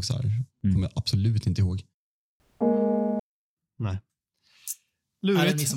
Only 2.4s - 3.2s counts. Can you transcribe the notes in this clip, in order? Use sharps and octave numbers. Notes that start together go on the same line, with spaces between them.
G#3 A#3